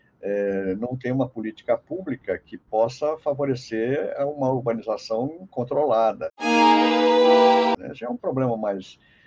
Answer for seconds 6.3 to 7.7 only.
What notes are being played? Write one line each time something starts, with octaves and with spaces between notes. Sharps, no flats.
A#3 D#4 G#4 G#5
B4
A#3 E4 G4